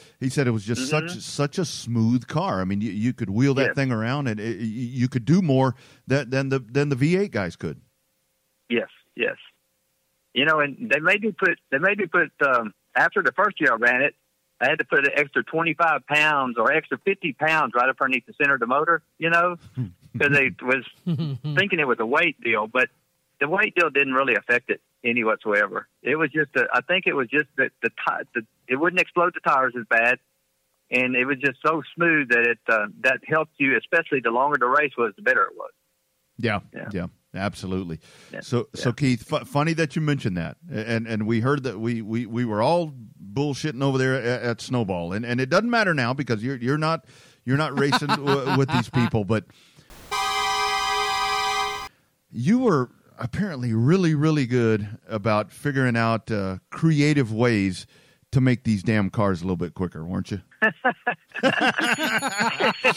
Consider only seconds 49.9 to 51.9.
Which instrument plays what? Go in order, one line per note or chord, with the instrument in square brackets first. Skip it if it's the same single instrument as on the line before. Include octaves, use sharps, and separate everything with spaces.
[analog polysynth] G#4 G5 B5 C6 D6 D#6